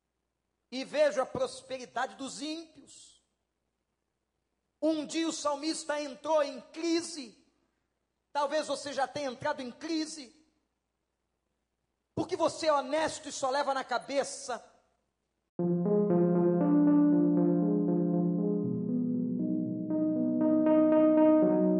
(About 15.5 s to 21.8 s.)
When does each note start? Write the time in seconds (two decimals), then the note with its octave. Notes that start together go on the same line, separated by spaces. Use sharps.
15.59 F3
15.85 G#3
16.10 F3
16.35 F3
16.61 D4
16.87 D4
17.12 F3
17.37 F3
17.62 G#3
17.88 F3
18.13 F3
18.38 G#3
18.63 B2
18.89 B3
19.15 F#3
19.39 D#4
19.66 B2
19.90 D#4
20.16 B3
20.41 D#4
20.66 D#4
20.92 D#4
21.17 D#4
21.42 F#3